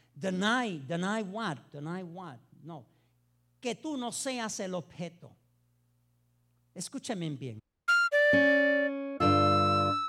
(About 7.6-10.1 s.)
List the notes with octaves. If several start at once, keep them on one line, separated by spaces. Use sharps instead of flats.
F6
D5
C#4
G2 D3 F4 E6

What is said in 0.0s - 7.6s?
Deny, deny what, deny what. No. Que tú no seas el objeto. Escúchame bien,